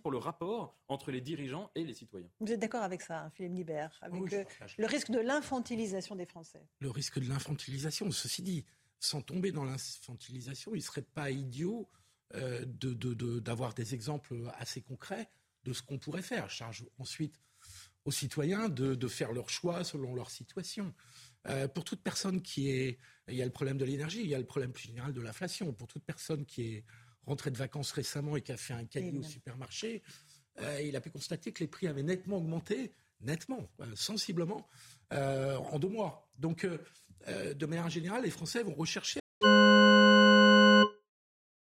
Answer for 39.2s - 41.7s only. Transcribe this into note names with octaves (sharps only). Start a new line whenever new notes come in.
G#3 C5 F#6